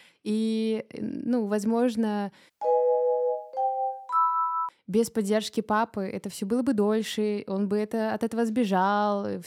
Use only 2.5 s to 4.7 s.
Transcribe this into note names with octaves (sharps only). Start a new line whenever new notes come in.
B4 D#5 G#5
C5 G5
B5 E6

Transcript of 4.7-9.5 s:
без поддержки папы это все было бы дольше, он бы это, от этого сбежал в